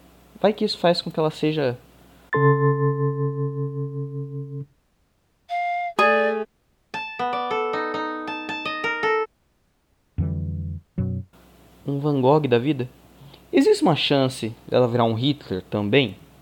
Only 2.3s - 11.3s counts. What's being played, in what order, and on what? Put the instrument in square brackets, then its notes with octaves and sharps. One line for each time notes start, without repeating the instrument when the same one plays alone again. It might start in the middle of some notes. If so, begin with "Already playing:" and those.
[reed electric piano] C#3 C#4 A4 C6 A6
[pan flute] F5
[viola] A3 [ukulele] G#4 [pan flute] D5
[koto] A5
B3
D5
A4
D#4
D#4
A5
A5
D#5
A#4
A4
[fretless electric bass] F2 D3 E3 G3
F#2 B2 F#3